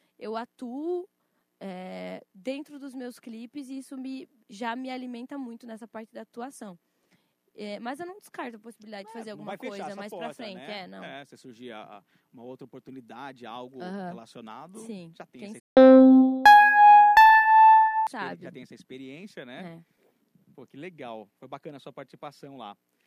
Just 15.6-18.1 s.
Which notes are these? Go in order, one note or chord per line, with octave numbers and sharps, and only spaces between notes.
C4
G#5
A5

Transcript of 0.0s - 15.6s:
eu atuo é, dentro dos meus clipes e isso me já me alimenta muito nessa parte da atuação. É, mas eu não descarto a possibilidade de fazer É, alguma coisa mais porta, pra frente, né? é, não. É, se surgir a- a- uma outra oportunidade, algo relacionado, Sim, já tem, quem essa